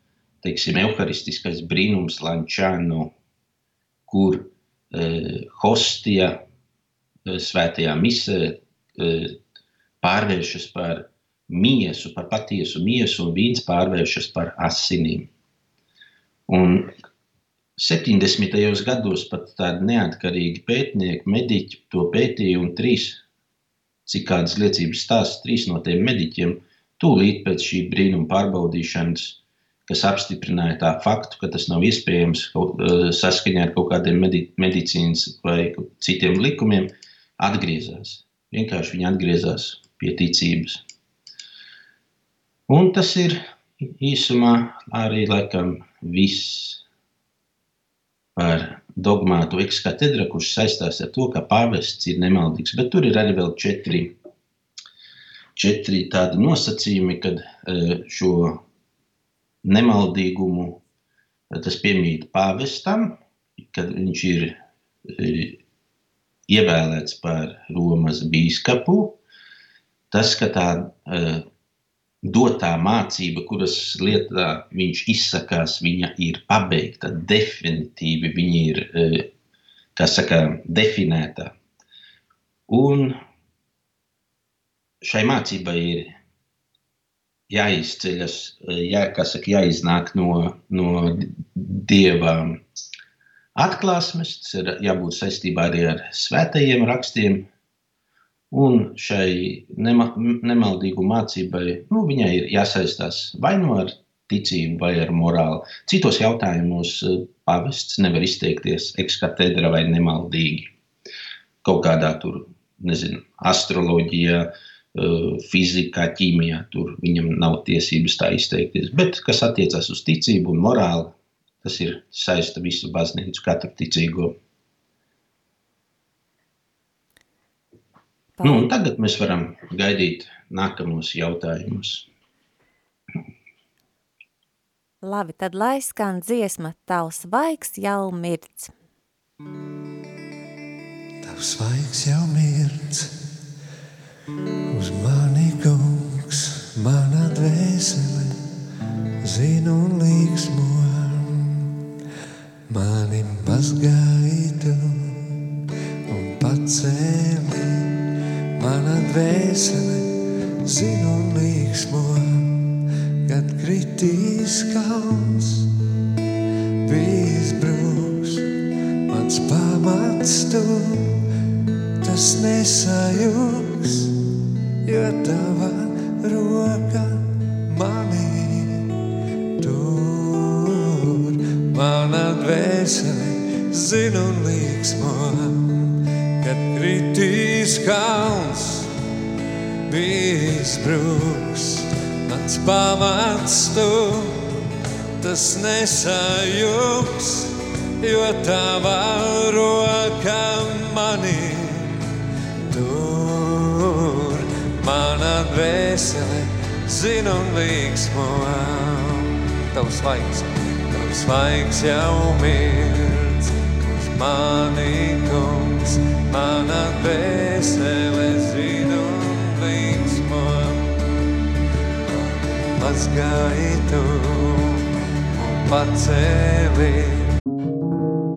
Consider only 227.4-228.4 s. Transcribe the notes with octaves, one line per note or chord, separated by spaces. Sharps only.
C#3
D#3
E3
E3
D#3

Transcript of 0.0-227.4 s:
teiksim, evaharistiskais brīnums Lančānu, kur Eh, hostija eh, svētajā misē eh, pārvēršas par miesu, par patiesu miesu, un vīns pārvēršas par asinīm. Un 70. gados pat tādi neatkarīgi pētnieki, mediķi to pētīja, un trīs, cik kādas liecības stāsta, trīs no tiem mediķiem tūlīt pēc šī brīnuma pārbaudīšanas kas apstiprināja tā faktu, ka tas nav iespējams eh, saskaņā ar kaut kādiem medi medicīnas vai citiem likumiem, atgriezās. Vienkārši viņi atgriezās pie ticības. Un tas ir īsumā arī laikam viss par dogmātu ekskatedra, kurš saistās ar to, ka pāvests ir nemaldīgs. Bet tur ir arī vēl četri, četri tādi nosacījumi, kad eh, šo nemaldīgumu tas piemīt pāvestam, kad viņš ir e, ievēlēts par Romas bīskapu. Tas, ka tā dotā mācība, kuras lietā viņš izsakās, viņa ir pabeigta, definitīvi viņa ir, kā saka, definēta. Un šai mācībai ir jāizceļas, jā, saka, jāiznāk no, no dieva atklāsmes, tas ir jābūt saistībā arī ar svētajiem rakstiem. Un šai nema, nemaldīgu mācībai nu, viņai ir jāsaistās vai nu ar ticību, vai ar morāli. Citos jautājumos eh, pavests nevar izteikties ekskatedra vai nemaldīgi. Kaut kādā tur, nezinu, astroloģijā, Eh, fizikā, ķīmijā. Tur viņam nav tiesības tā izteikties. Bet, kas attiecas uz ticību un morāli, tas ir saista visu baznīcu, katru ticīgo. Nu, tagad mēs varam gaidīt nākamos jautājumus. Labi, tad lai skan dziesma, tavs vaigs jau mirts. Tavs vaigs jau mirts Uz mani kungs, mana dvēsele, zinu un līksmo, mani mazgājitu un pacēli, mana dvēsele, zinu un līksmo, kad kritīs kalns, bijis brūks, mans pamats tu, tas nesajūgs jo tava roka mani tur. Mana dvēsele zina un līksmo, kad kritīs kalns, bijis brūks, mans pamats tu, tas nesajūgs, jo tava roka mani tur. Mana dvēsele zina un līksmo. Tavs svaigs, tavs svaigs jau mirds, uz mani kungs, mana dvēsele zina un līksmo. Mazgāji tu un pacēli,